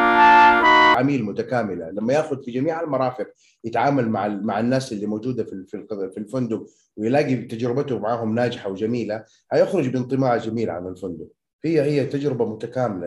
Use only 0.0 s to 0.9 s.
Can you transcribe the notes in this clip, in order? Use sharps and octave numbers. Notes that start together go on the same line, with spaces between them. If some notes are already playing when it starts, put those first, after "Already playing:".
Already playing: A#3 D4 F4
A5
A#3 D#4 F#4 B5